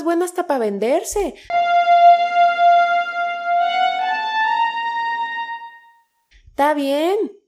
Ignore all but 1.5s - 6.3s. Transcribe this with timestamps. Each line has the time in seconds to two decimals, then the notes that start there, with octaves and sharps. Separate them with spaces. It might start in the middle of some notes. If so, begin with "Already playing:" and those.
Already playing: F5
3.61 F#5
4.03 A5
4.47 A#5